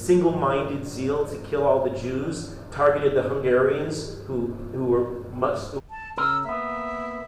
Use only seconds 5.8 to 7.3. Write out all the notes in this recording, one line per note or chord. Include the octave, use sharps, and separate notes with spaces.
A5
C#3 A#4 E6
A#3 B3 E5